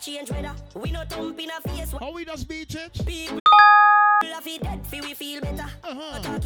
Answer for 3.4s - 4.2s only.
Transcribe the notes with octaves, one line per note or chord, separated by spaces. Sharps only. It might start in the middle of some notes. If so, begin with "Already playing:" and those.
D#6
G#5
G#6